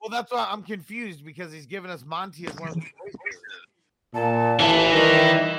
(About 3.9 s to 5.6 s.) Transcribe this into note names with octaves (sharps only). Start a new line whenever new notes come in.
A#2 A5
A1 E3 E4
D#3 G3 A#6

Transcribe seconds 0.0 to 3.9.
Well, that's why I'm confused because he's giving us Monty as one of the choices.